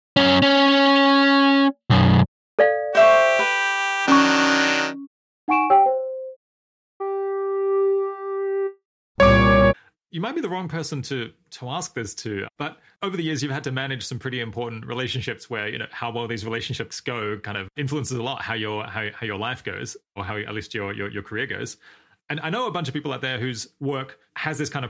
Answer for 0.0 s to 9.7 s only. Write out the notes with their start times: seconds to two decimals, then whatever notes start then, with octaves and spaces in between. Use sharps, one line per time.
0.17 F#2 C#4
0.42 C#4
1.90 B1 F#2
2.59 A4 D5 F5
2.95 G4 C5 E5 C#6
3.39 B4
4.08 D#3 F#3 C#4 D4 C#6
5.48 D#4 F#5 G#5 C#6 D7 E7
5.70 G4 C#5 G5 E6
5.86 C5
7.00 G4
9.20 C2 A#2 G3 C#5 D6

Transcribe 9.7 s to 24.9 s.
you might be the wrong person to to ask this to but over the years you've had to manage some pretty important relationships where you know how well these relationships go kind of influences a lot how your how, how your life goes or how at least your, your your career goes and I know a bunch of people out there whose work has this kind of